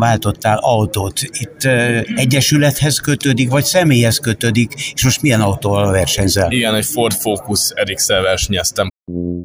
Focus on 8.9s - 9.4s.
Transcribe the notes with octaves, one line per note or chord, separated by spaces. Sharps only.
F2